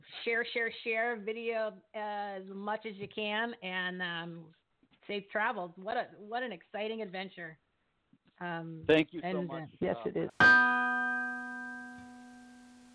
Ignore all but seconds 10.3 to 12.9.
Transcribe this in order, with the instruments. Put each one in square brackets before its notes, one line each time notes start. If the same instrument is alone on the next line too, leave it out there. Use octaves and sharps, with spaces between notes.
[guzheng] B3 [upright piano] G6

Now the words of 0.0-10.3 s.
Share, share, share video as much as you can, and um, safe travels. What a what an exciting adventure. Um, Thank you so And, uh, much Yes, uh, it for is.